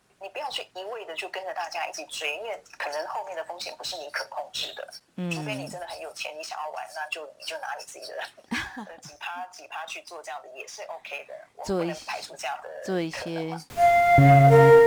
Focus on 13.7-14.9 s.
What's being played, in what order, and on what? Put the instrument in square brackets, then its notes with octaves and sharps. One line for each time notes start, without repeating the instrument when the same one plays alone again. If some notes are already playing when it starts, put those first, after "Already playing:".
[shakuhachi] F5
[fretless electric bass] C#3
[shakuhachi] A#4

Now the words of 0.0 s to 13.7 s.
你不要去一味的就跟着大家一起追，因为可能后面的风险不是你可控制的。嗯，除非你真的很有钱，你想要玩，那就你就拿你自己的 几趴几趴去做这样的也是 OK 的。做一些排除这样的做一些